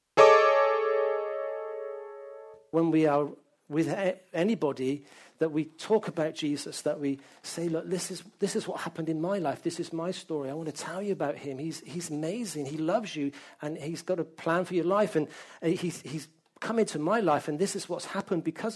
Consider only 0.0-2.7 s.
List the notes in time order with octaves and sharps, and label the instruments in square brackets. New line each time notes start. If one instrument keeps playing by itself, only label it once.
[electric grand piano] G#4 A4 C#5 D#5 A5 D6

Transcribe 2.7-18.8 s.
when we are with anybody, that we talk about Jesus, that we say, look, this is, this is what happened in my life. This is my story. I want to tell you about him. He's, he's amazing. He loves you, and he's got a plan for your life. And uh, he's, he's come into my life, and this is what's happened because